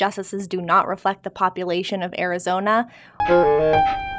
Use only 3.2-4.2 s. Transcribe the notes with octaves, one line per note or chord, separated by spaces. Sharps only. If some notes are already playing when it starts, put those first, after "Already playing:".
Already playing: G#5
F3
D3
D#3
G5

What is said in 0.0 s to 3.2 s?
justices do not reflect the population of Arizona,